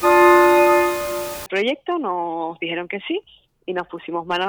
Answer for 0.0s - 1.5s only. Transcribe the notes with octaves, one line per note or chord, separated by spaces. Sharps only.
D4 F4 D#6